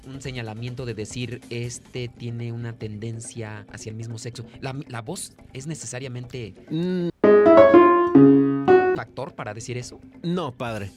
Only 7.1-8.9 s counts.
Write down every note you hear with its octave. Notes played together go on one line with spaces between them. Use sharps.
G#3
E4
C#5
F4
C#3
F#4